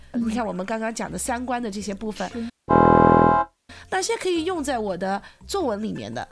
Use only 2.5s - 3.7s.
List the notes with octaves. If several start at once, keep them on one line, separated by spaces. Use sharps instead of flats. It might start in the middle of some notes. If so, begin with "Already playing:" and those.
E1 C#4 E4 C5